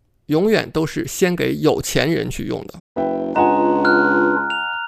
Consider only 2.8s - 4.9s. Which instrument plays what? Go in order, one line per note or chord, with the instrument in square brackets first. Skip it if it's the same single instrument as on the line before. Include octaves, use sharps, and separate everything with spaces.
[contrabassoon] F#1 [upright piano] B4 E5 G5
[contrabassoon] C#2 [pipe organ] D4 F4 B4 [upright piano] D#5 F#5 G#5 [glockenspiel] A#5
[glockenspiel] F6 F#6
F7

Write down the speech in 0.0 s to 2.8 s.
永远都是先给有钱人去用的。